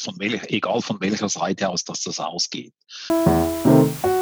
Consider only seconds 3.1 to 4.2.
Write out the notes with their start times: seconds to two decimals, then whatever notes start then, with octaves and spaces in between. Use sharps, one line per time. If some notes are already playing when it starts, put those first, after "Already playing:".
Already playing: E4
3.26 E2
3.65 C3 D#3 A3 C4
4.04 F#4